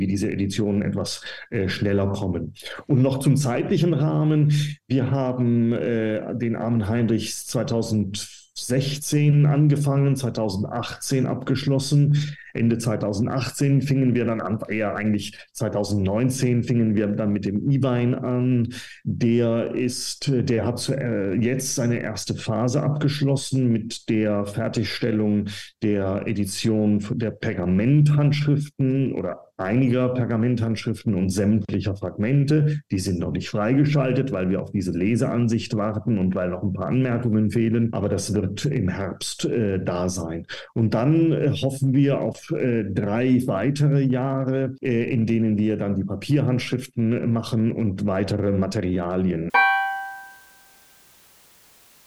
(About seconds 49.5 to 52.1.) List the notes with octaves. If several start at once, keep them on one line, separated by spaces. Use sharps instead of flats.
G5 B5 C#6